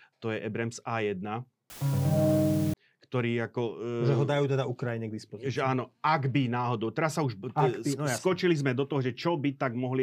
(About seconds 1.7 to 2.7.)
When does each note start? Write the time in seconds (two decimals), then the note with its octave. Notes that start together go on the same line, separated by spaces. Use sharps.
1.81 C#3
1.92 G2
2.04 D#3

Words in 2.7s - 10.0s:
ktorý ako... Že ho dajú teda Ukrajine k dispozícii. Že áno, ak by náhodou. Teraz sa už ak by, no skočili sme do toho, že čo by tak mohli